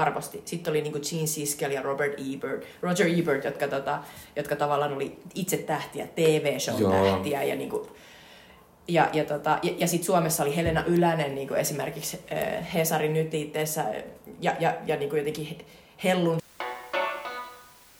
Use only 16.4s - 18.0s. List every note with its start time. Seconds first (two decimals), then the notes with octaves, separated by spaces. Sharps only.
16.60 B2
16.93 F#3 A3 D4
17.25 B3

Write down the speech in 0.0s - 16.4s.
arvosti. Sitten oli niin Gene Siskel ja Robert Ebert, Roger Ebert, jotka, tota, jotka tavallaan oli itse tähtiä, TV-show tähtiä ja niin kuin, ja, ja, tota, ja, ja sitten Suomessa oli Helena Ylänen niin kuin esimerkiksi äh, Hesarin nyt ja, ja, ja niin kuin jotenkin hellun